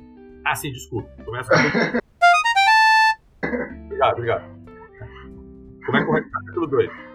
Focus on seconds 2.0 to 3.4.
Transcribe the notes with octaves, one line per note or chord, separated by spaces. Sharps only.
F5
D#6
A#5
G5
A5